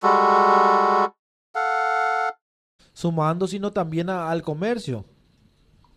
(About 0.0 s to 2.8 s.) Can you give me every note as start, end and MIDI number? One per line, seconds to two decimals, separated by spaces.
0.03 1.05 55
0.03 1.05 56
0.03 1.05 66
0.03 1.05 69
1.55 2.29 69
1.55 2.29 77
1.55 2.29 78